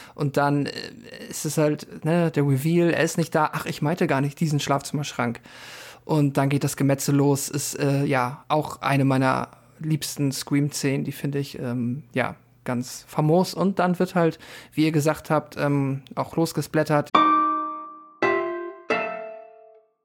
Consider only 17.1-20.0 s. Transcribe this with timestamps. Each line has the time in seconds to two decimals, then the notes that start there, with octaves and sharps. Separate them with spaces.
17.15 D#4 D6
18.22 F4 G4 E5
18.90 A4 E5 F5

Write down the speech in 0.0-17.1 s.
und dann äh, ist es halt ne, der Reveal, er ist nicht da. Ach, ich meinte gar nicht diesen Schlafzimmerschrank. Und dann geht das Gemetzel los. Ist äh, ja auch eine meiner liebsten Scream-Szenen. Die finde ich ähm, ja ganz famos. Und dann wird halt, wie ihr gesagt habt, ähm, auch losgesblättert.